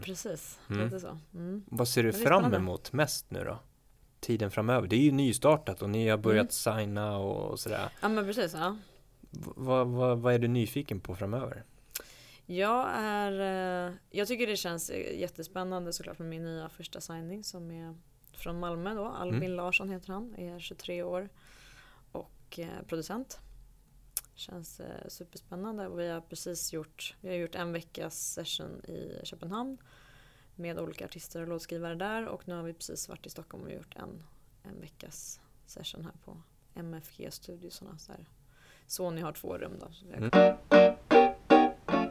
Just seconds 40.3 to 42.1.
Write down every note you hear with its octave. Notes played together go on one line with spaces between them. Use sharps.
F#3 A#3 D4
F#3 A#3 D4
B3 D#4 G4 A#4 C#5
B3 D#4 G4 A#4 C#5
F3 A3 C#4 F4